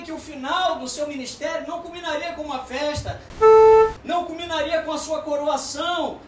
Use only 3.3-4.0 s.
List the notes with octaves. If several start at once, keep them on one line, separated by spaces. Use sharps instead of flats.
A4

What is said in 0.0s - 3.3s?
que o final do seu ministério não culminaria com uma festa,